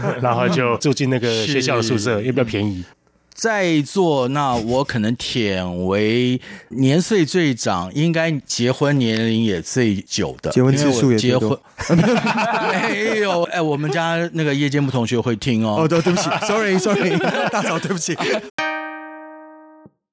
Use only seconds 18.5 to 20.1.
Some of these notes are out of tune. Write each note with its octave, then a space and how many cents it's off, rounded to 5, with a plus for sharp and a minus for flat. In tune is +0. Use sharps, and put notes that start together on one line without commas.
D#4 +0 D5 -5 G5 +0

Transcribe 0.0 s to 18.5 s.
然后就住进那个学校的宿舍，也比较便宜。在座，那我可能舔为年岁最长，应该结婚年龄也最久的，结婚次数也最多。没有，哎，我们家那个夜间部同学会听哦。哦，对，对不起，sorry sorry，大嫂，对不起，